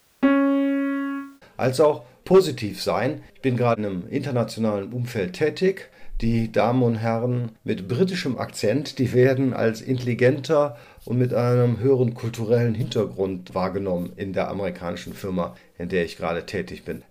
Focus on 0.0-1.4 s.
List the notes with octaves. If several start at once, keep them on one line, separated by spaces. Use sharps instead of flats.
C#4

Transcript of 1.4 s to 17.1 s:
als auch positiv sein. Ich bin gerade in einem internationalen Umfeld tätig. Die Damen und Herren mit britischem Akzent, die werden als intelligenter und mit einem höheren kulturellen Hintergrund wahrgenommen in der amerikanischen Firma, in der ich gerade tätig bin.